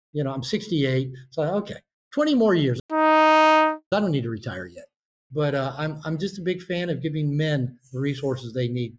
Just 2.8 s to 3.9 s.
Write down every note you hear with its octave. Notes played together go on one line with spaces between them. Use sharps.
D#4